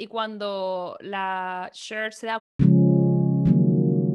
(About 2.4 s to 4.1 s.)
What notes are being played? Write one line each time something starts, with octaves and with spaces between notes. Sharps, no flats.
C#3 F3 G#3 C#4
D#3 F#3 A#3